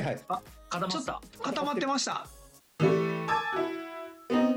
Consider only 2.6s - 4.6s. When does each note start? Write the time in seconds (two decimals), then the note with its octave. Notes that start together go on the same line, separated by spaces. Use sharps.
2.80 E3 G3 A3
3.28 G#5 A5 D6 E6 G#6
3.53 E4 F#4
4.30 B3 C4 D#4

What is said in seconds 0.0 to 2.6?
はい固まった。固まってました。